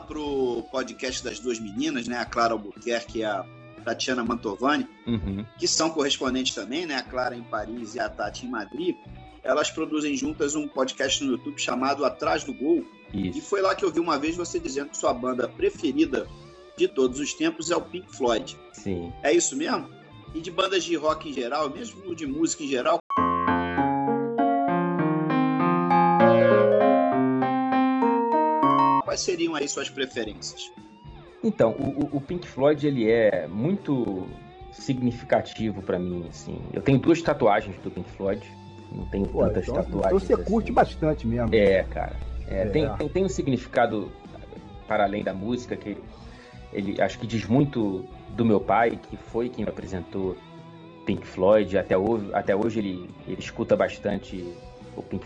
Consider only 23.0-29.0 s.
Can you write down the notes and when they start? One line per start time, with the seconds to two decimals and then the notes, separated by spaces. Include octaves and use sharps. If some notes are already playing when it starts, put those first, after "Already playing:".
23.10 C#6
23.17 F2 C6
23.48 F2
23.77 C#3 G#5
24.07 A#3
24.38 C#4 F5
24.68 F3
24.99 D#3
25.30 C4
25.60 F3
25.90 F3 G#5
26.20 A#2 C#5
26.41 C5
26.51 G#3
26.60 C#5
26.72 D#5
26.80 C4 F5
27.12 C3
27.42 C4 G5
27.72 C4
28.02 A#3 A#5
28.32 D#4 A#5
28.63 C#3 C#6
28.70 C6
28.79 A#5